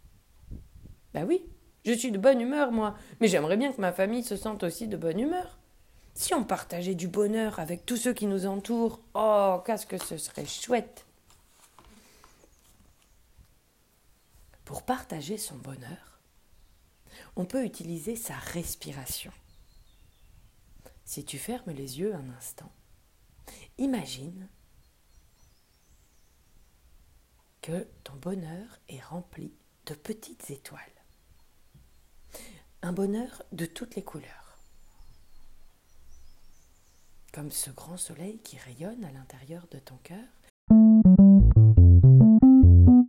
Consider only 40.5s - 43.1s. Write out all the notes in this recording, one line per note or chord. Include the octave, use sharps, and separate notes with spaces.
A3
F#3
G3
A1
A2
F2
C3
A3
C4
F2
B3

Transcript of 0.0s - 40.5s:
Ben oui, je suis de bonne humeur, moi, mais j'aimerais bien que ma famille se sente aussi de bonne humeur. Si on partageait du bonheur avec tous ceux qui nous entourent, oh, qu'est-ce que ce serait chouette. Pour partager son bonheur, on peut utiliser sa respiration. Si tu fermes les yeux un instant, Imagine que ton bonheur est rempli de petites étoiles. Un bonheur de toutes les couleurs. Comme ce grand soleil qui rayonne à l'intérieur de ton cœur,